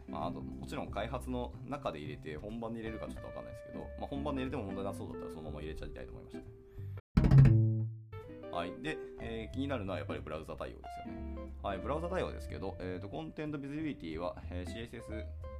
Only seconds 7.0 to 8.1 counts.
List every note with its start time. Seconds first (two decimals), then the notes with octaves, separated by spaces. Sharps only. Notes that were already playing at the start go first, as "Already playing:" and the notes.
7.17 D#3
7.24 D4
7.31 C#3
7.38 C4
7.45 A2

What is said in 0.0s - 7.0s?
まあ、あと、もちろん開発の中で入れて、本番で入れるかちょっとわかんないですけど、まあ、本番で入れても問題なそうだったらそのまま入れちゃいたいと思いましたね。